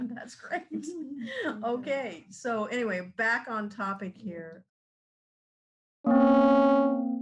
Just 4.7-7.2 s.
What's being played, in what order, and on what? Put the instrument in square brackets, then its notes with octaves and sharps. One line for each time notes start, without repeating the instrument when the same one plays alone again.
[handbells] A#3 C4 [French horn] C#4